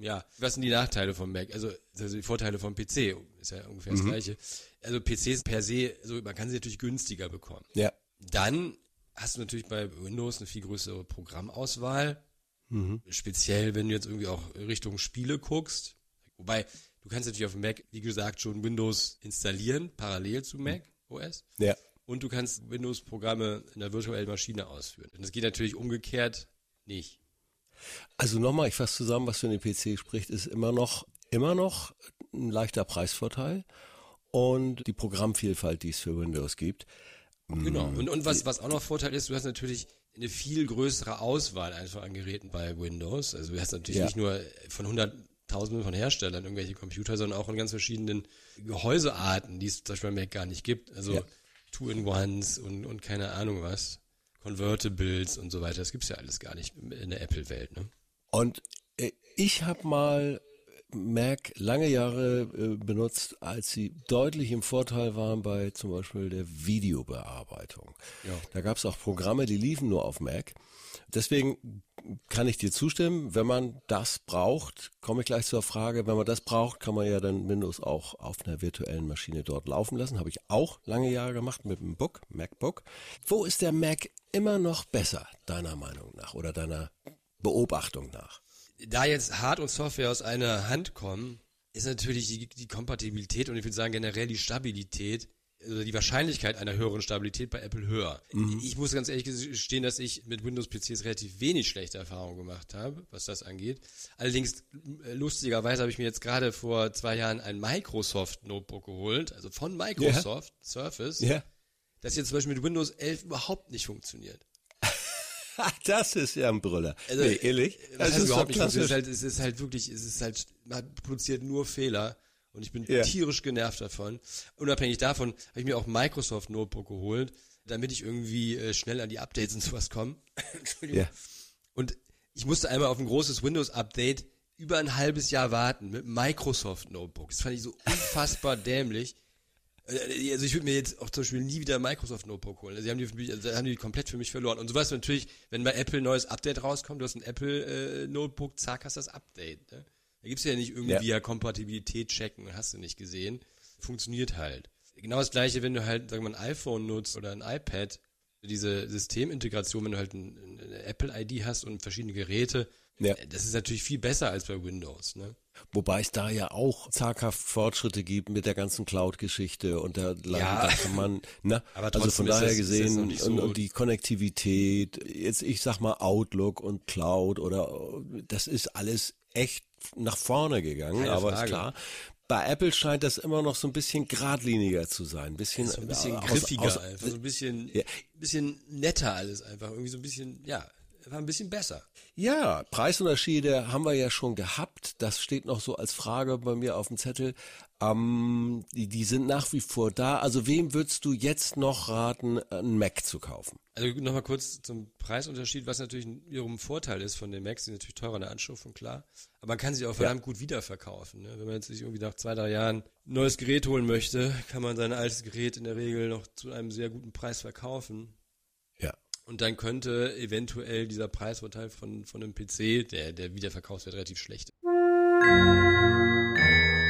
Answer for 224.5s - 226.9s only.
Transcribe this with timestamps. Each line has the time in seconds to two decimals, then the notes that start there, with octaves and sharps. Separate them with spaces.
224.64 F4
225.21 F#1 B1 G#6 B6
225.71 A#2
226.36 E2 D#3 A6 C#7